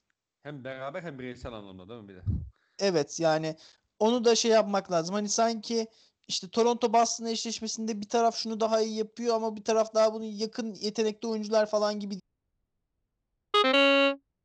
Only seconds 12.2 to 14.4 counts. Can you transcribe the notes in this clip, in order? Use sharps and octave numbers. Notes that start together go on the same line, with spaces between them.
G#4
C4
C#4